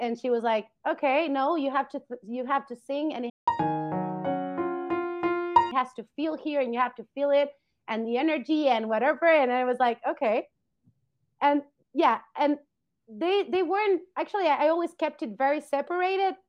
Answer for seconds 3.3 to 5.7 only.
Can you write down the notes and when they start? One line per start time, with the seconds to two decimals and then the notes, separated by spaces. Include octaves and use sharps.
3.47 A#5
3.59 D#3 G#5
3.92 F#3
4.25 C#4 F#5
4.58 F4
4.90 F4
5.23 F4
5.56 A#5